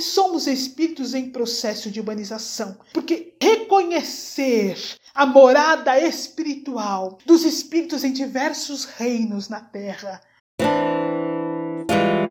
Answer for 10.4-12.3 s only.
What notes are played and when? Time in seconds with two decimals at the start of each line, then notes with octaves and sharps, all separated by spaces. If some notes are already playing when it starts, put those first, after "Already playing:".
10.59 E3 C4 D4
11.89 E3 G3 G#3 F4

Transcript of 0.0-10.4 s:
somos espíritos em processo de humanização. Porque reconhecer a morada espiritual dos espíritos em diversos reinos na Terra